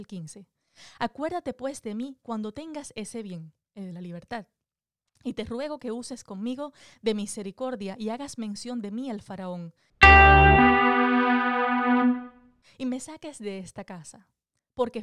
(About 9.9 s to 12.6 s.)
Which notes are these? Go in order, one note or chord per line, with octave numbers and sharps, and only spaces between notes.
D2 G4
B3